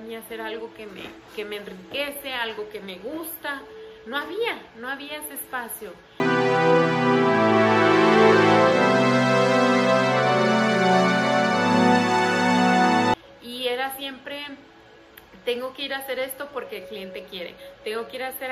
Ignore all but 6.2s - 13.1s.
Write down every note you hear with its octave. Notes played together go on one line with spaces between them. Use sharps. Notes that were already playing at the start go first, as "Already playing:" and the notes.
Already playing: C3 E3 B3 G4 B4
A2 E3 A3 E4 G4
F#4 A4
A4 C5
C3 G3 B3 C5 E5
C3 F#3 A3 D5 F#5
A2 F#3 B3 F#5 A5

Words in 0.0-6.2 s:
a mí hacer algo que me, que me enriquece, algo que me gusta. No había, no había ese espacio.